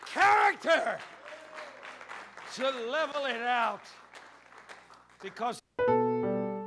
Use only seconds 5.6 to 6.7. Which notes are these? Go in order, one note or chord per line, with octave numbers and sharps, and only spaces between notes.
B4
B2 A4
G3